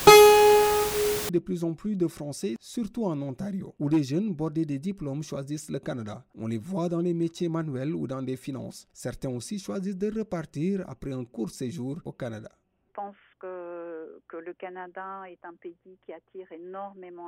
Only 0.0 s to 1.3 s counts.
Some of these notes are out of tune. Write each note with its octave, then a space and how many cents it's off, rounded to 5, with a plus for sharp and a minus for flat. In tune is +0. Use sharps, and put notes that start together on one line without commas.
G#4 +15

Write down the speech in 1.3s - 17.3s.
de plus en plus de Français, surtout en Ontario, où des jeunes bordés des diplômes choisissent le Canada. On les voit dans les métiers manuels ou dans des finances. Certains aussi choisissent de repartir après un court séjour au Canada. Je pense que, que, le Canada est un pays qui attire énormément